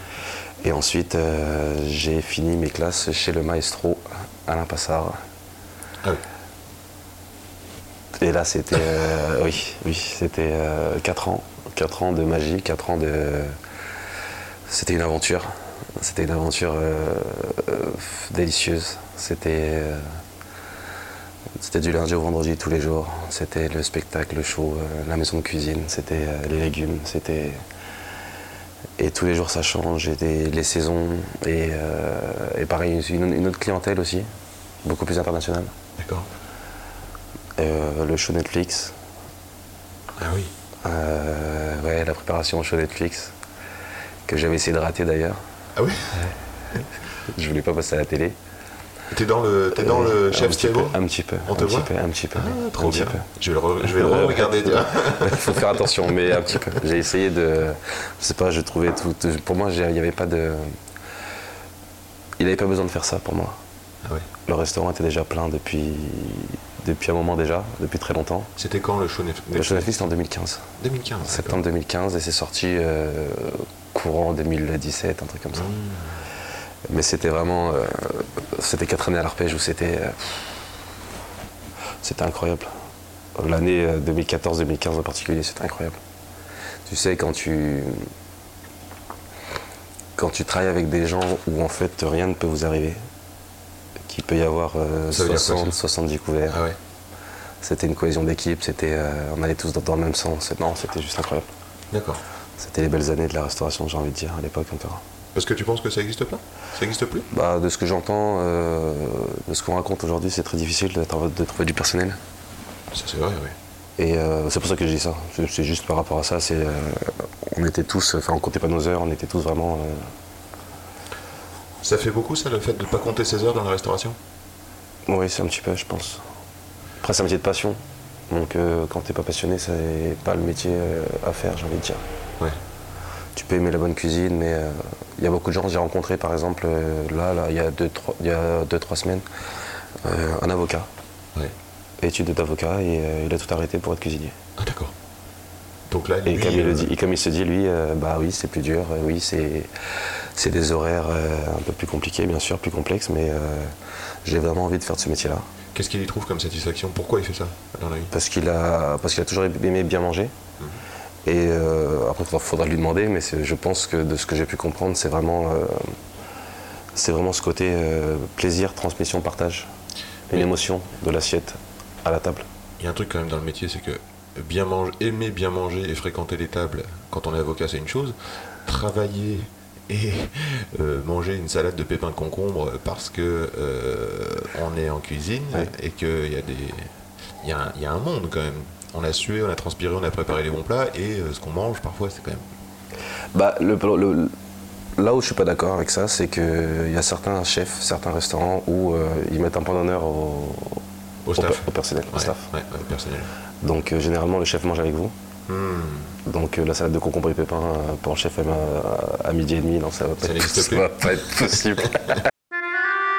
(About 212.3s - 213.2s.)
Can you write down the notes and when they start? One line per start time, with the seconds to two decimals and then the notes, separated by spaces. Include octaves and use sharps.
212.52 F4
212.62 F4
212.74 F#4
212.84 G4